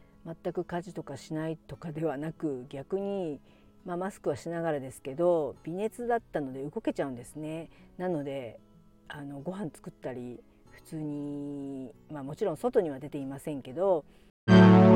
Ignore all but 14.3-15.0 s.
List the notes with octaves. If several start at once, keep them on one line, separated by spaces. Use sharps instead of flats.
A2 F#3 A3 G6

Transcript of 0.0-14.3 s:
全く家事とかしないとかではなく逆にまあ、マスクはしながらですけど微熱だったので動けちゃうんですね。なのであのご飯作ったり普通に、まあ、もちろん外には出ていませんけど